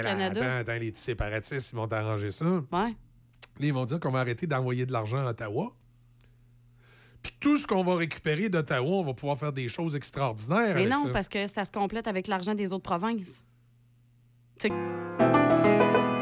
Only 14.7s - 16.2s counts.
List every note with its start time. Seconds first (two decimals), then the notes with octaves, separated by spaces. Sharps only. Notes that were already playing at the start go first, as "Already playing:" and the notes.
Already playing: G#2 F3 B3 F4
15.19 B2 E3 A3 C4 E4
15.34 D4
15.50 E3 E4
15.64 G#3 G#4
15.80 B3 B4
15.94 B3 B4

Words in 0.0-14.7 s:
Canada. Attends, attends, les séparatistes, ils vont t'arranger ça. Là, Ouais. ils vont dire qu'on va arrêter d'envoyer de l'argent à Ottawa. Puis tout ce qu'on va récupérer d'Ottawa, on va pouvoir faire des choses extraordinaires Mais avec non, ça. parce que ça se complète avec l'argent des autres provinces. Sais,